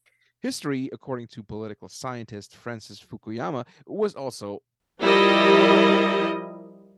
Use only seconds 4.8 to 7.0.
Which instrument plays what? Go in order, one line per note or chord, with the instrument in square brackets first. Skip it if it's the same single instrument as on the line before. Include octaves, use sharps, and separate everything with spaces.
[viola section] F3 G3 E4 A#4 D#5